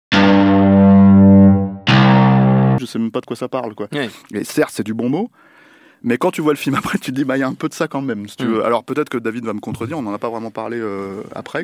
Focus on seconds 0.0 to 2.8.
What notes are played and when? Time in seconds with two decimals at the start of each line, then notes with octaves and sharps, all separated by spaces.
0.14 G2
1.88 C2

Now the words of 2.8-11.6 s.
Je sais même pas de quoi ça parle, quoi. Et certes, c'est du bon mot. Mais quand tu vois le film après, tu te dis, bah, il y a un peu de ça quand même. Si tu Mm. veux. Alors peut-être que David va me contredire, on n'en a pas vraiment parlé euh, après.